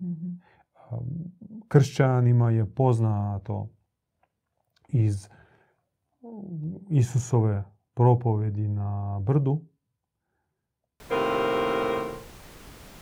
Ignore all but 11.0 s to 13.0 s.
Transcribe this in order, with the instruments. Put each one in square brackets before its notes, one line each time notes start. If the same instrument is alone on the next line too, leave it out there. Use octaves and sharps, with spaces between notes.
[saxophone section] D#2 A2 C3 F4 A#4 C5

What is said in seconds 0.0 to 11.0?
Mhm. Kršćanima je poznato iz Isusove propovedi na brdu